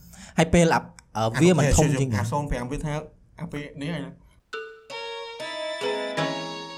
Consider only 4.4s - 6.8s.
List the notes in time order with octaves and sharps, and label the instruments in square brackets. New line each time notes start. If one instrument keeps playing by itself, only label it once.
[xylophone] A4 E6 F#6
[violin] A#4 [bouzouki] C#5
[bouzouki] D#4 [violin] E4 A6
[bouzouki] G#3 A#3 C4 [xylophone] G#4 B4 A#5
[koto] E3 C#4 B4 [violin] C#5 A#5 [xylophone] D#5 A#6